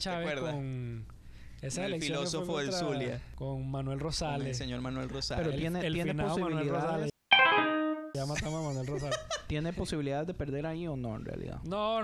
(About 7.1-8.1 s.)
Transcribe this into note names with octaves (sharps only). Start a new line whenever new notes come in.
G5
C5
E4
G#4
D#4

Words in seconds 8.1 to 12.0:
ya matamos a Manuel Rosales. ¿Tiene posibilidades de perder ahí o no en realidad? No,